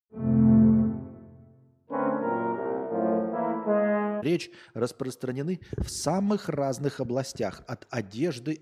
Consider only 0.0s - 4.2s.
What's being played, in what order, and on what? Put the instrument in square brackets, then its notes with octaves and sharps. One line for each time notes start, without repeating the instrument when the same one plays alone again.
[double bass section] G#1 F2 C3 A3
[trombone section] D3 A3 C4 C#4 A#4 B4
F#2 A#2 A#4
C2
F#2 A2 F3
E3 A3 A#3 E4
G#3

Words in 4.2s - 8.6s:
речь, распространены в самых разных областях, от одежды